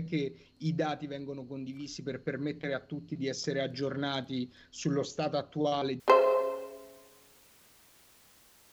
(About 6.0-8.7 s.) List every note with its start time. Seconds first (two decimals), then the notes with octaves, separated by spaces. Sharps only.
6.08 C#3 C5 E5